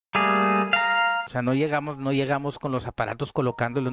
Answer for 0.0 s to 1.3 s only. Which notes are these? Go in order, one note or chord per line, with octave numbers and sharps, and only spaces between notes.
G3 A3 A#3 G#4
F5 A#5